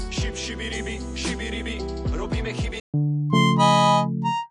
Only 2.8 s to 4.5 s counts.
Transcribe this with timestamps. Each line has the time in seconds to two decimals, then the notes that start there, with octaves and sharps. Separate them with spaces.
2.94 D3
3.33 C#3 F3 A3 C6
3.59 D#5 G#5 B5
4.24 A#5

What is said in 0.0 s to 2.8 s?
Šip, šibiribi, šibiribi, robíme chyby,